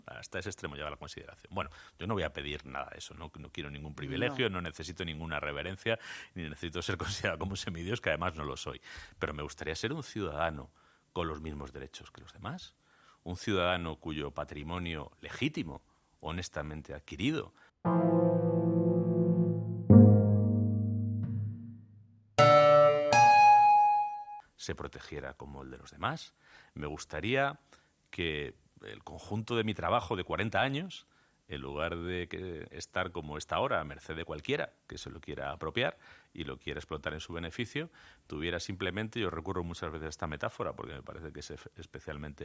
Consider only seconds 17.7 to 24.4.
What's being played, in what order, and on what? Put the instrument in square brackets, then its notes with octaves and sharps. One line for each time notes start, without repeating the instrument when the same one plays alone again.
[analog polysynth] A2 E3 F3
[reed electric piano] G#2 A#3
[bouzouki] D3
G#5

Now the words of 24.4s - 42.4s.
se protegiera como el de los demás. Me gustaría que el conjunto de mi trabajo de 40 años en lugar de que estar como está ahora, a merced de cualquiera que se lo quiera apropiar y lo quiera explotar en su beneficio, tuviera simplemente, yo recurro muchas veces a esta metáfora porque me parece que es especialmente